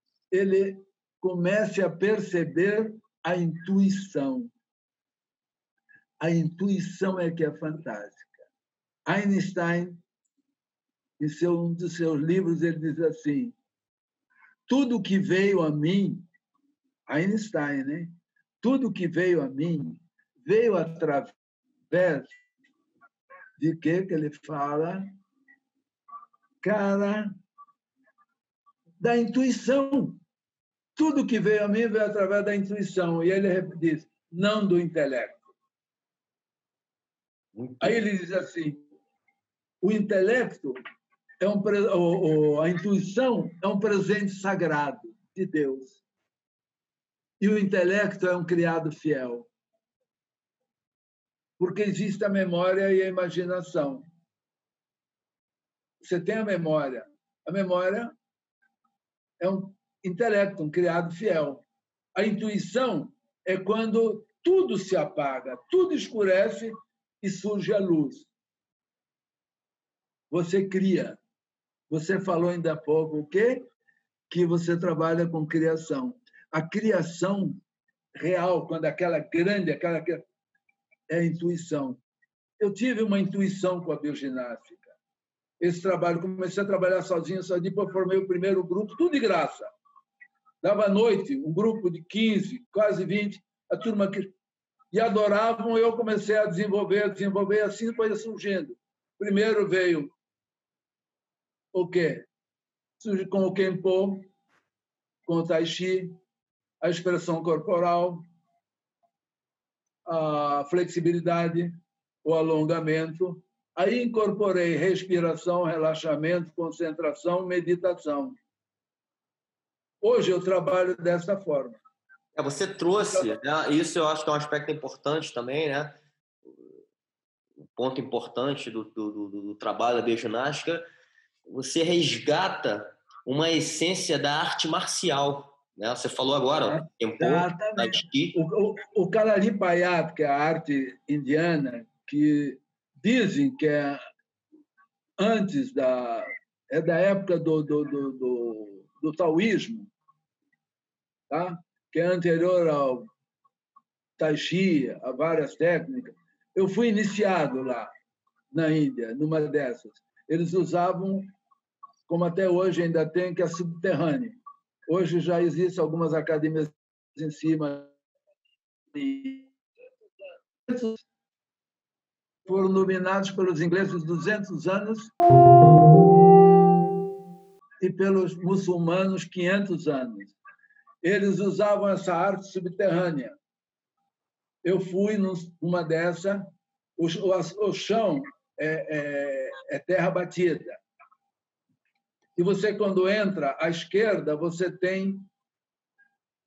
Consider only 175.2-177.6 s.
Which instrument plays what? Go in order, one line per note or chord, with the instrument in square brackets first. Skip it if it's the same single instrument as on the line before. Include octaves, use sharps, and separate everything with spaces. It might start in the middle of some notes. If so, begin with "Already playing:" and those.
Already playing: [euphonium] F4
[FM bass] C3
C3
D#3
D#3
[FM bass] F3 [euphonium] G4